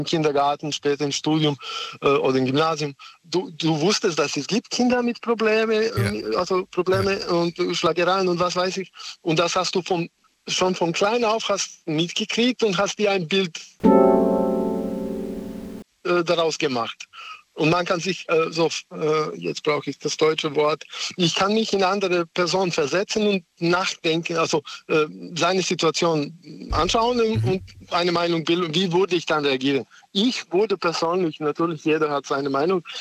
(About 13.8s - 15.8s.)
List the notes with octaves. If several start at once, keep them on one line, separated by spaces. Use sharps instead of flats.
F#3 G3 A3 C4 C#4 A4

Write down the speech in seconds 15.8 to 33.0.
äh, daraus gemacht. und man kann sich äh, so, äh, jetzt brauche ich das deutsche Wort, ich kann mich in andere Person versetzen und nachdenken, also äh, seine Situation anschauen und, Mhm. eine Meinung bilden, wie würde ich dann reagieren. Ich würde persönlich, natürlich jeder hat seine Meinung,